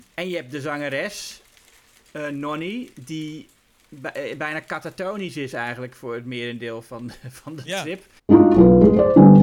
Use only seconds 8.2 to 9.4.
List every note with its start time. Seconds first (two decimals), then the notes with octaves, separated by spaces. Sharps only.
8.29 G#3 D4 D#4 F4 F#4
8.56 B1 F4 B4
8.81 G#3 G#4
8.97 C5 D5
9.16 D3 G3 B3 G#5